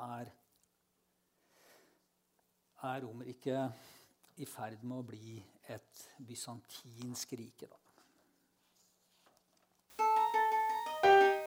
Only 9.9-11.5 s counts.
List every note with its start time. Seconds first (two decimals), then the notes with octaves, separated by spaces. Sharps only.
9.99 A4
10.16 A#5
10.34 A4
10.52 A4
10.69 A#5
10.86 D#5
11.03 D#4 G4 G5
11.21 D#4